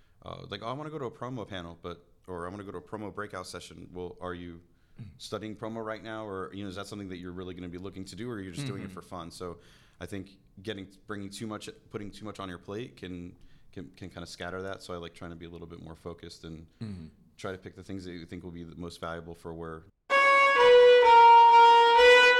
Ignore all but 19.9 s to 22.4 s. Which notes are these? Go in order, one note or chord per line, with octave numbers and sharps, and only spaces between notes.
C#5
B4
A#4
A#4
B4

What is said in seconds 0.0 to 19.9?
uh, like, oh, I want to go to a promo panel, but or I want to go to a promo breakout session. Well, are you studying promo right now, or you know, is that something that you're really going to be looking to do, or you're just doing it for fun? So, I think getting bringing too much, putting too much on your plate can can, can kind of scatter that. So I like trying to be a little bit more focused and try to pick the things that you think will be the most valuable for where